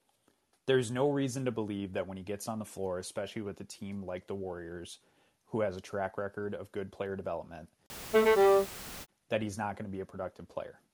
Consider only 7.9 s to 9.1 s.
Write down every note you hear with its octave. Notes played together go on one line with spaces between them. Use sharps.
A3
A3
G3